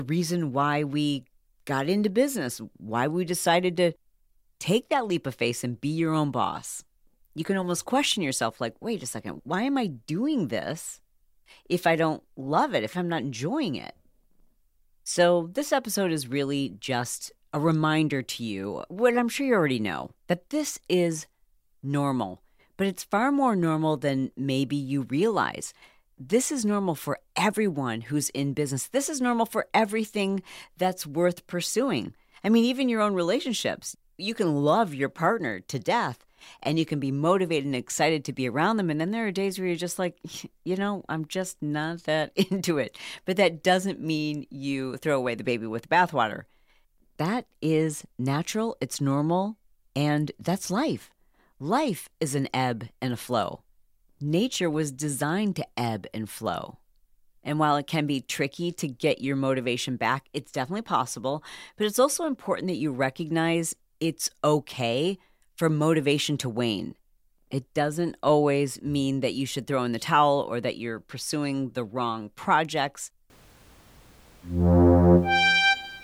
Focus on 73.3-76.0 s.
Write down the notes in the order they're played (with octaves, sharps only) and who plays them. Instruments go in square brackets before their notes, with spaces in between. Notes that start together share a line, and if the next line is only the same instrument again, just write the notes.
[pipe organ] F2
G5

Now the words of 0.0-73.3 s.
reason why we got into business, why we decided to take that leap of faith and be your own boss you can almost question yourself like, wait a second, why am I doing this if I don't love it, if I'm not enjoying it? So, this episode is really just a reminder to you, what I'm sure you already know, that this is normal, but it's far more normal than maybe you realize. This is normal for everyone who's in business. This is normal for everything that's worth pursuing. I mean, even your own relationships. You can love your partner to death, and you can be motivated and excited to be around them. And then there are days where you're just like, you know, I'm just not that into it. But that doesn't mean you throw away the baby with the bathwater. That is natural, it's normal, and that's life. Life is an ebb and a flow. Nature was designed to ebb and flow. And while it can be tricky to get your motivation back, it's definitely possible. But it's also important that you recognize it's okay for motivation to wane. It doesn't always mean that you should throw in the towel or that you're pursuing the wrong projects.